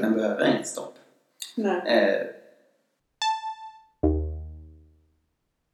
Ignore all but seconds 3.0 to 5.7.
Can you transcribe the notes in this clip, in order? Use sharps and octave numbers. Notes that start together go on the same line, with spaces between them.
A5
D#2